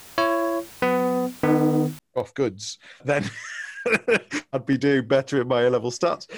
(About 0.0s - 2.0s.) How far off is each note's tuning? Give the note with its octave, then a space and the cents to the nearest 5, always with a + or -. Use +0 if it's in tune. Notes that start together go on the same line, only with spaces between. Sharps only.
E4 +30 C#5 +0
F#3 -20 B3 +25
D#3 -35 B3 +15 D#4 +10